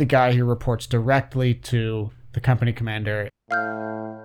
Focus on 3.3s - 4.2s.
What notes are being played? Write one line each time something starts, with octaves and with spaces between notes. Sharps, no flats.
A2 F5 F6 G6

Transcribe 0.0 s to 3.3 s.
guy who reports directly to the company commander,